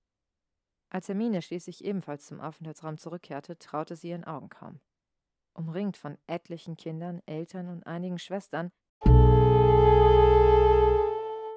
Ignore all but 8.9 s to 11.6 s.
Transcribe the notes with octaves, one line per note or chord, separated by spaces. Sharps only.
B1 G#4 A4